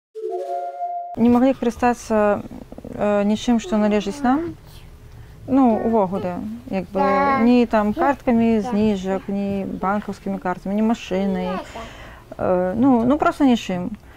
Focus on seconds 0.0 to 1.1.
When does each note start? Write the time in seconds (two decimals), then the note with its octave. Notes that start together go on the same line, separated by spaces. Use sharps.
0.15 A4
0.23 F#4
0.31 F5
0.38 C#5
0.46 F5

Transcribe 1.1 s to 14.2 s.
не маглі карыстацца нічым што належыць нам. Ну увогуле як бы ні там карткамі зніжак ні банкаўскімі картамі ні машынай. Э, ну ну просто нічым